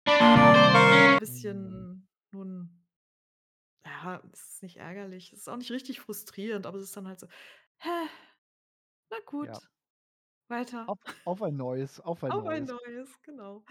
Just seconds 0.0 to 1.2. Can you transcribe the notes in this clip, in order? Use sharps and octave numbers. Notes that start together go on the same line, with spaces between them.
D4 D5 B5
A#2 D4 C6
C3 D#3 G3 D5
C5
A#4 F5 C#6
C#4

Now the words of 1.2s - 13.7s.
bisschen nun ja, es ist nicht ärgerlich. Es ist auch nicht richtig frustrierend, aber es ist dann halt so: „Hä, na Ja. gut, weiter.“ Auf auf ein neues, auf ein Auf ein neues. neues, genau.